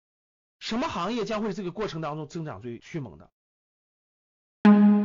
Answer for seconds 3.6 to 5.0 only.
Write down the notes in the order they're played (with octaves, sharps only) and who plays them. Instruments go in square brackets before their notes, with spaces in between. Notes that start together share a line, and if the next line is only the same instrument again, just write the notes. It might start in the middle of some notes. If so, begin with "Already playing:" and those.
[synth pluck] G#3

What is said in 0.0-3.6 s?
什么行业将会这个过程当中增长最迅猛的？